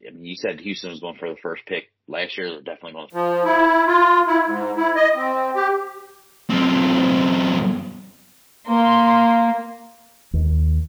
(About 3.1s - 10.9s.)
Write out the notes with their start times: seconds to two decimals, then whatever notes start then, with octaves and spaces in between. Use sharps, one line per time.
3.13 F3
3.45 E4
3.87 F4
4.27 E4
4.45 G#2
4.77 E4
4.96 D#5
5.16 C4
5.55 G4
6.50 F#2 C4
8.68 A#3 C6
10.33 D#2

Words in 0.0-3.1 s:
mean, you said Houston was going for the first pick last year. They're definitely going